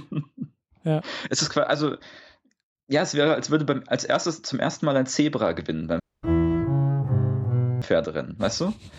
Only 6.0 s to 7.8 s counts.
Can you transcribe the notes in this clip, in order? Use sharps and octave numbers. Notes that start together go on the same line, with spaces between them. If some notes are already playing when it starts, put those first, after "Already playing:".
E2 E4
C#3
G#2 C3
B2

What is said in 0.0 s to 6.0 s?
ja. es ist quasi, also ja, es wäre, als würde beim, als erstes zum ersten Mal ein Zebra gewinnen beim